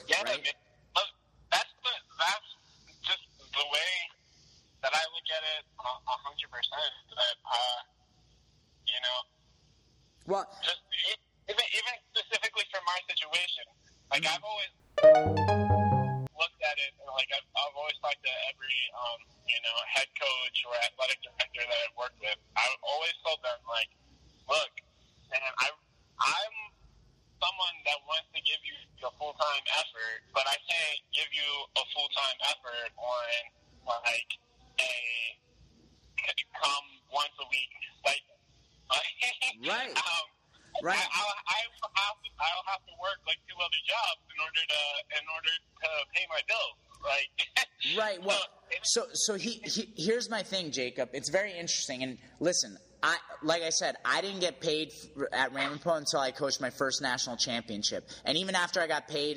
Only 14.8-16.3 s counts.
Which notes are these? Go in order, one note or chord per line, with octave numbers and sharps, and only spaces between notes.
D5
D#3 D#5
F#5
G2
A5
G#3 G#5
G2
C3